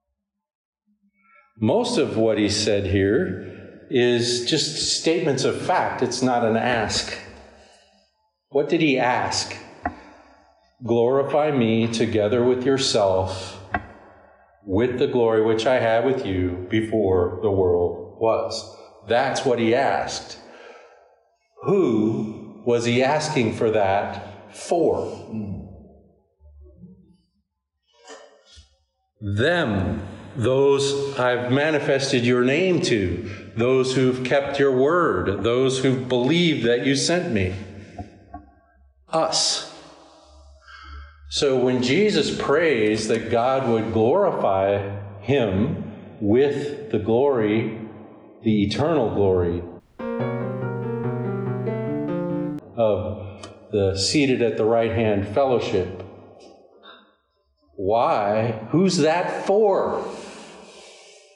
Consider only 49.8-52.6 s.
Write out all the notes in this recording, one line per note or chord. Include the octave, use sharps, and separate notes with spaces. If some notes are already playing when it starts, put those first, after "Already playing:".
A#3 C5
B2 C#5
G3 C5
B2 A#4
A#3 A4
B2
G3
B2
A3
D3
F3
D3